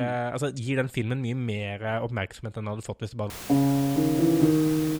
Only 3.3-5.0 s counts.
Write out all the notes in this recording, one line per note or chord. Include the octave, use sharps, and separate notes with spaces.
C#3
D#3
E3
D#3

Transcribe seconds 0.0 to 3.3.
mm. altså, gir den filmen mye mer eh, oppmerksomhet enn den hadde fått hvis det bare